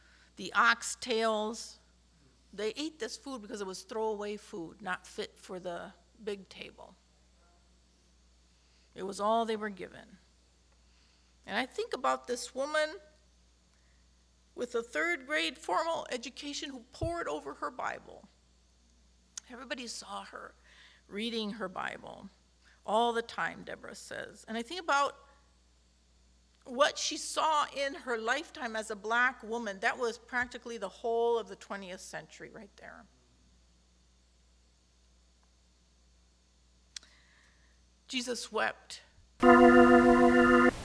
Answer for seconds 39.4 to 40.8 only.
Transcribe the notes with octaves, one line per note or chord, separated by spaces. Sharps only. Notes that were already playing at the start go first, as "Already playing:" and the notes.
B3 F4